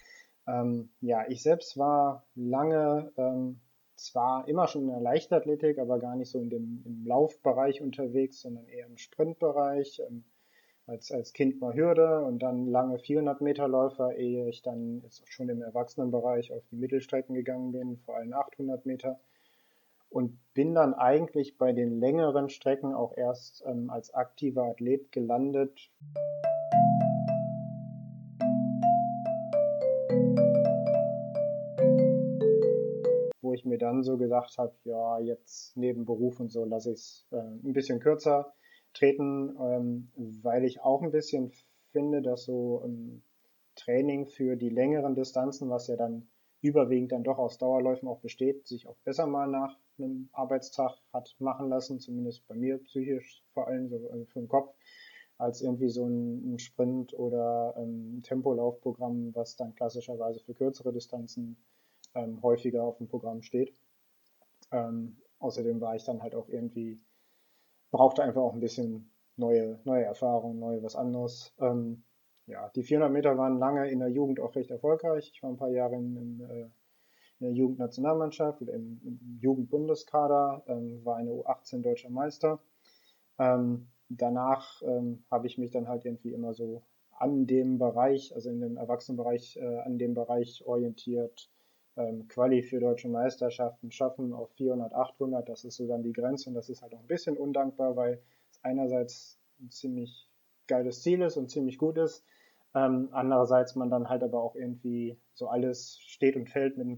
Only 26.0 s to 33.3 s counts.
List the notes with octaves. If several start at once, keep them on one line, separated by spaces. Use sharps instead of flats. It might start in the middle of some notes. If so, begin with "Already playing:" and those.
Already playing: D3
D5
E5
C3 E3 G#3 B3 F5
E5
E5
C3 G#3 B3 E5
F5
E5
D5
C5
C3 E3 G#3 B3 B4
D5
D5
E5
D5
E5
D5
D3 F3 G#3 B3 C5
C5
A4
B4
B4